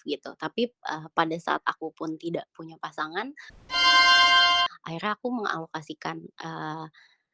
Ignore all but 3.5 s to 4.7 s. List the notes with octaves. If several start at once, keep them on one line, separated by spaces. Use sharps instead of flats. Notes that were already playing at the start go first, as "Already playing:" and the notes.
F5 C6 G6